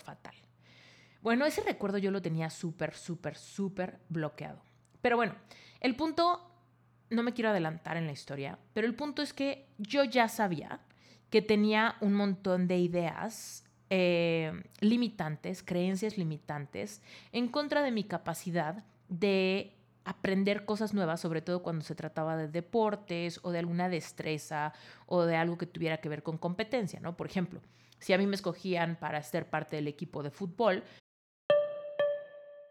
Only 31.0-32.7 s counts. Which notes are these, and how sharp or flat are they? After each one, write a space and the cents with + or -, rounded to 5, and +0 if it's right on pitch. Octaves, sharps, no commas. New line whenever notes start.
D5 +0
D5 -20